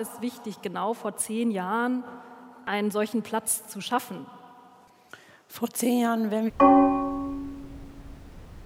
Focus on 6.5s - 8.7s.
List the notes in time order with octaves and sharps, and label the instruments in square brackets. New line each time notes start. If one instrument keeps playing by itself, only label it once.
[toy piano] C#4 F#4 C#5 A5 C#6